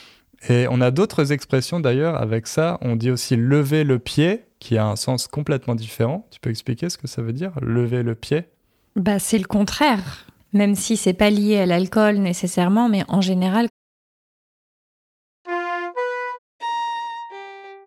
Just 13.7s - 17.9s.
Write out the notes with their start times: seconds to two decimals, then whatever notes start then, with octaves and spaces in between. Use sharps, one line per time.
15.48 F4
15.96 B4
16.60 A#5
17.31 G4